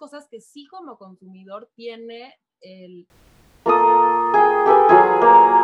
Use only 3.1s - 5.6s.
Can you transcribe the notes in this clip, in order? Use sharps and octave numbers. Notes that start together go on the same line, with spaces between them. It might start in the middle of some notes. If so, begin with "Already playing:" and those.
A#3 F4 A4 D#6
G#4 G5
G4 A4 B4 G#5
F#3 F4 G#4
A#3